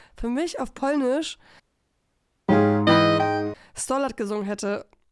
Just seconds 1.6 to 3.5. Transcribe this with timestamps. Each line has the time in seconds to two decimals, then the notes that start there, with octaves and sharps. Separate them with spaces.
2.49 G#2 C#4 F4 G4 G#4
2.87 E3 D#5 G5 B5
3.20 D#5 G5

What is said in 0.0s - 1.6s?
für mich auf Polnisch